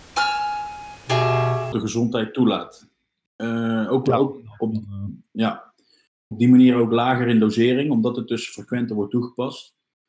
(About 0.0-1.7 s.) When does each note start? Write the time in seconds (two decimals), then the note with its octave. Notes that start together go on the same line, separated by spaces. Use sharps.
0.16 G#5 E6 F6
1.10 B2 G4 G#4 E5